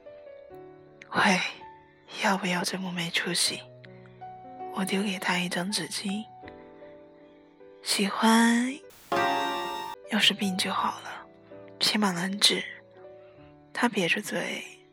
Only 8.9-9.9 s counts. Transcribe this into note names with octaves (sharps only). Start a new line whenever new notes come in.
C#4 F4 G4 G#4 C#5 A5 A#5